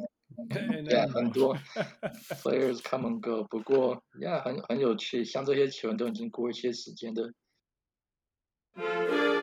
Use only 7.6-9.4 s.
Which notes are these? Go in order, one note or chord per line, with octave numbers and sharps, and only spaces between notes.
F3 F4 A4
D4 G#4 A#4 D5